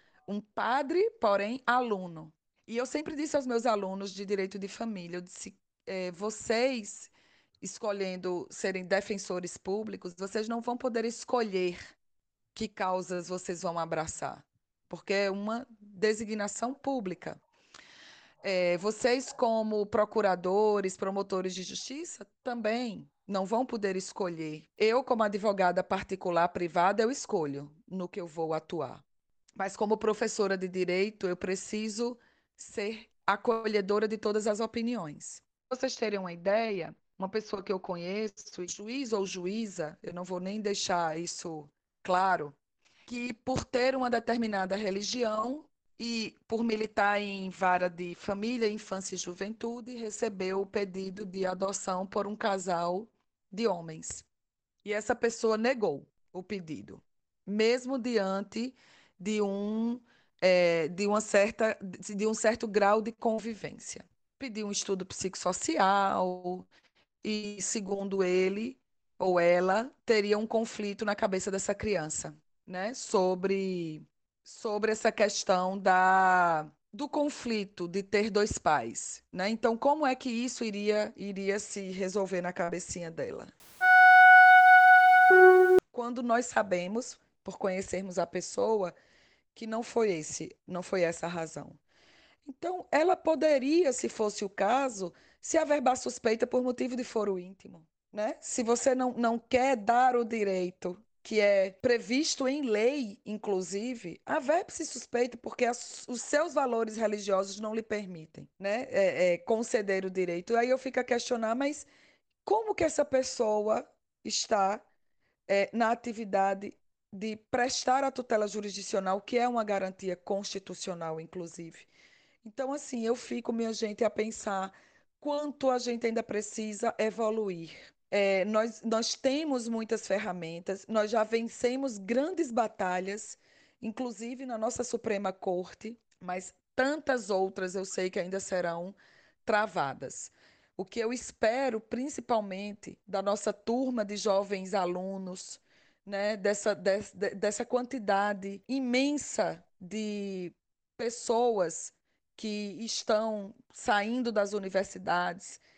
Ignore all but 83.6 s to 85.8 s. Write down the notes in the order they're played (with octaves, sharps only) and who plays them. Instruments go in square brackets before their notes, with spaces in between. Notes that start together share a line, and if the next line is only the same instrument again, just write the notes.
[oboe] F#5
[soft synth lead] F#4